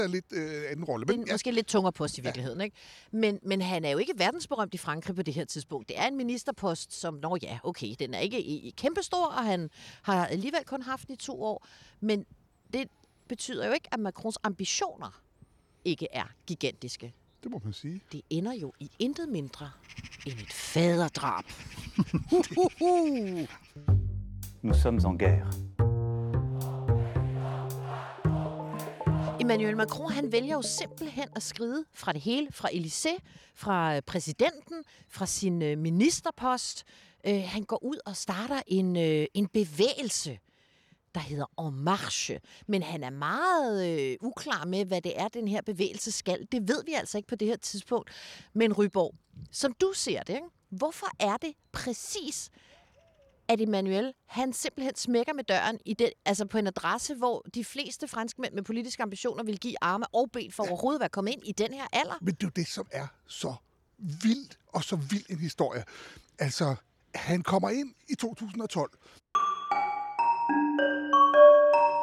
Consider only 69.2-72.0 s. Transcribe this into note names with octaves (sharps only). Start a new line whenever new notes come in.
D6
G#5
A#5
D4
C#5
C#6
D5
A#5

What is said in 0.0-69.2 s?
en lidt øh, anden rolle. Det Men er måske lidt tungere post i virkeligheden, ikke? Men, men han er jo ikke verdensberømt i Frankrig på det her tidspunkt. Det er en ministerpost, som, nå ja, okay, den er ikke i- i kæmpestor, og han har alligevel kun haft den i to år. Men det betyder jo ikke, at Macrons ambitioner ikke er gigantiske. Det må man sige. Det ender jo i intet mindre end et faderdrab. Uhuhu. Nous sommes en guerre. Emmanuel Macron, han vælger jo simpelthen at skride fra det hele, fra Élysée, fra øh, præsidenten, fra sin øh, ministerpost. Øh, han går ud og starter en, øh, en bevægelse, der hedder En Marche. Men han er meget øh, uklar med, hvad det er, den her bevægelse skal. Det ved vi altså ikke på det her tidspunkt. Men Ryborg, som du ser det, ikke? hvorfor er det præcis, at Emmanuel, han simpelthen smækker med døren i den, altså på en adresse, hvor de fleste franskmænd med politiske ambitioner vil give arme og ben for overhovedet at være kommet ind i den her alder. Men det er jo det, som er så vild og så vild en historie. Altså, han kommer ind i 2012,